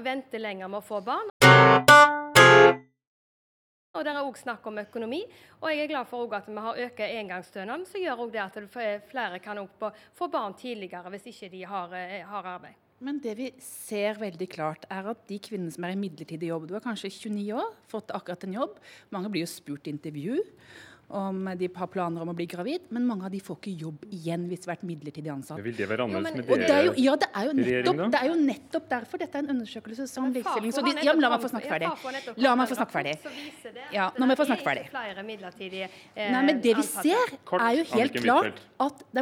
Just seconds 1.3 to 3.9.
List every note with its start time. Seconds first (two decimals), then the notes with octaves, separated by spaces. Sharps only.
1.42 C3 D#3 F#3 A3
1.88 D4
2.35 C3 F3 A3 G#4